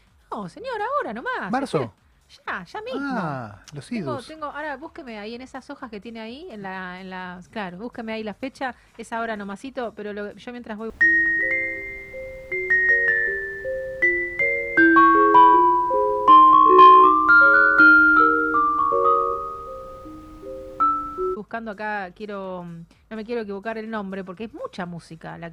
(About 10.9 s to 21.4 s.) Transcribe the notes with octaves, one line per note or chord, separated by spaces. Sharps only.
E4 A#6
A#6
G4 C5 B6
C7
G4
C5
F#4 C7
A#6
A#4 C#5 A#6
A6
G4
C5
F4 B6
A#4 C#5 C7
E4 G6
C#6
G#4 C5
B5
F4
G#4 C5
D#4 C6
C#6
F#4 A4
C6
D#4 D6
F6
G#4 C#5
F#6
D#4 F6
G4 A#4 E6
D4 D6
C#6
F#4 A#4 C#5
D#6
G4
C5
D#4
G4 C5
D4 E6
F#4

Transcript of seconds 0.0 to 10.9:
No, señor, ahora nomás. ¿Marzo? Ya, ya mismo. Ah, los Tengo, tengo, ahora búsqueme ahí en esas hojas que tiene ahí, en la, en la, claro, búsqueme ahí la fecha, es ahora nomasito, pero lo- yo mientras voy